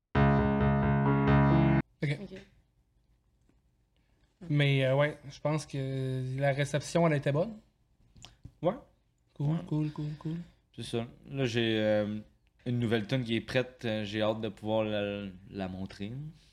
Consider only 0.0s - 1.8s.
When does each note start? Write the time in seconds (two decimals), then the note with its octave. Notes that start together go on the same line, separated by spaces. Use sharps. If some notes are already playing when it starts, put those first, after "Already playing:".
0.15 C#2
0.38 C#2
0.60 C#2
0.82 C#2
1.05 C#3
1.27 C#2
1.50 E3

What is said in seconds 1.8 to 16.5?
Ok. Mais euh, ouais, je pense que la réception, elle était bonne. Ouais. Cool, Ouais. cool, cool, cool. C'est ça. Là, j'ai euh, une nouvelle tune qui est prête. Euh, J'ai hâte de pouvoir la, la montrer.